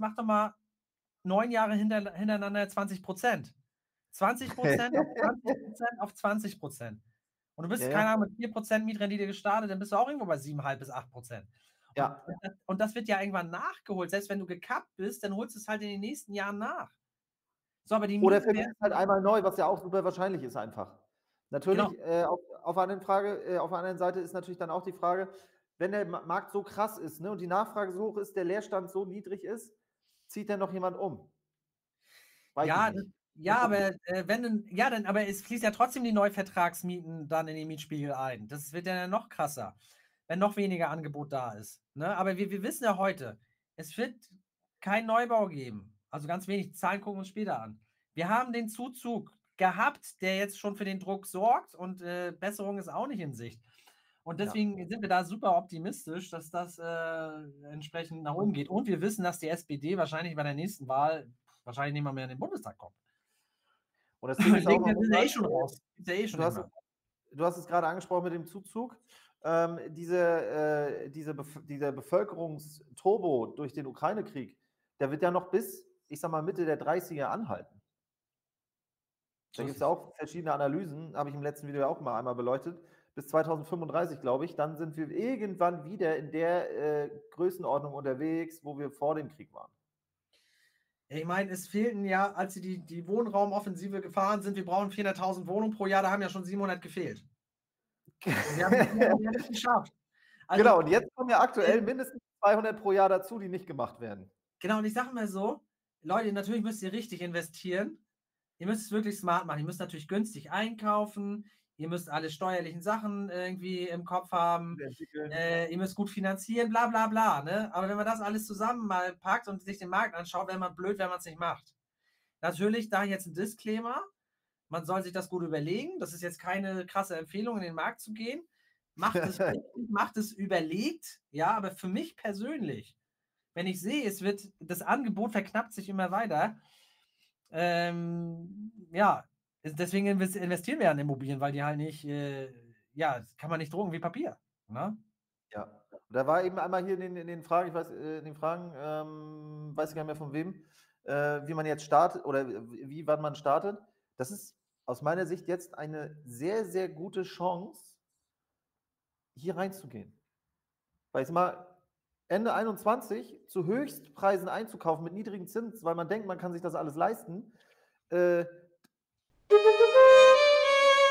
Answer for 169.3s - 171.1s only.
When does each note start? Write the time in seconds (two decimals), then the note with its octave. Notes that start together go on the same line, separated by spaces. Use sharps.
169.51 G#4 D#5
169.64 A4
169.79 A#4
169.94 C5
170.08 D#5
170.36 D5
170.65 C#5